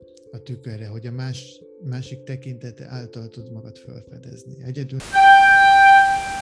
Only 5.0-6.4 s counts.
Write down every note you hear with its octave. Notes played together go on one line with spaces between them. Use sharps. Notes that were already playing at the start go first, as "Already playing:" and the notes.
G5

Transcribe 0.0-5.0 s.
a tükörre, hogy a más, másik tekintete által tud magad felfedezni. Egyedül